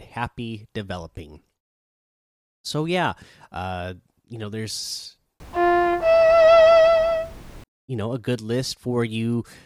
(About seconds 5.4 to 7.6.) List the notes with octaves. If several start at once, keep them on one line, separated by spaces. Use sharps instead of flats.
F4
E5